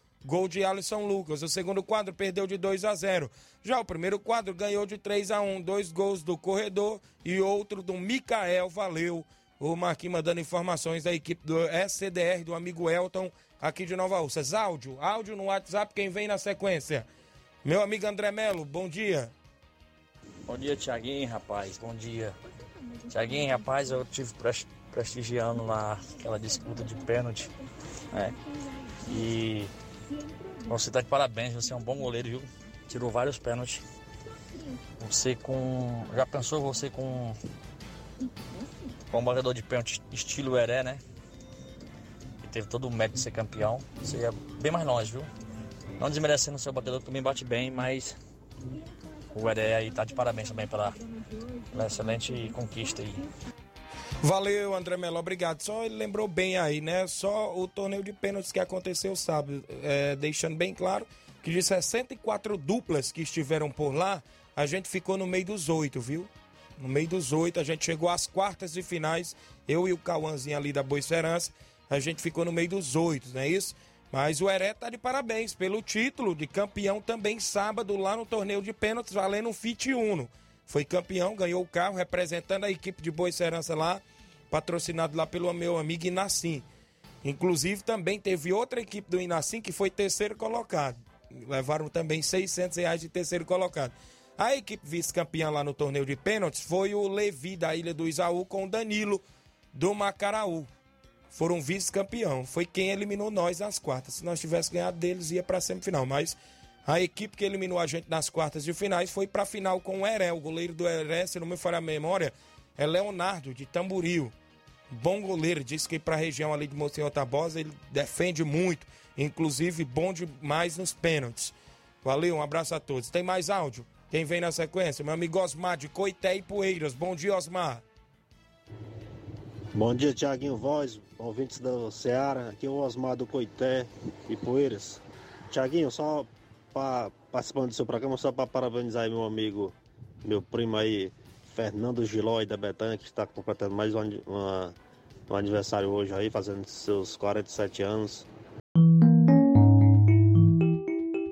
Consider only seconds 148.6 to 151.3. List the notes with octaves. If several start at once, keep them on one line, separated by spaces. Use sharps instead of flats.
E3
A#3
C#4
G#2
G#2
E4
E3
G4
E4
G4